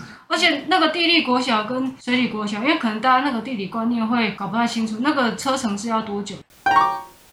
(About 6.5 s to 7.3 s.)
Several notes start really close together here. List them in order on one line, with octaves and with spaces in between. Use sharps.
G5 A#5 C#6 D6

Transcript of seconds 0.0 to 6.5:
而且那个地利国小跟水利国小，因为可能大家那个地理观念会搞不太清楚，那个车程是要多久？